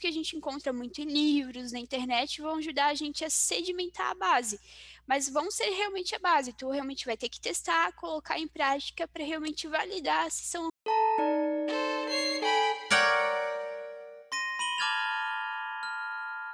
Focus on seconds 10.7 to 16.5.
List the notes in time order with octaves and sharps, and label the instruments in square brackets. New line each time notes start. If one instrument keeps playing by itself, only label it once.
[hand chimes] A4 A5 A#5
D#4 D5
[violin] A4 C5
C#5 C7
[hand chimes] A4 G#5 [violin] G5 B5
[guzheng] A#4 C#5 D5 F#5 G5
[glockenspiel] C6 A#6 D#7
B5 D#7 F#7 G7
A5 D6 F6 G#6 A6 F7
F6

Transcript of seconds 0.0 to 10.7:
que a gente encontra muito em livros, na internet, vão ajudar a gente a sedimentar a base. Mas vão ser realmente a base. Tu realmente vai ter que testar, colocar em prática para realmente validar se são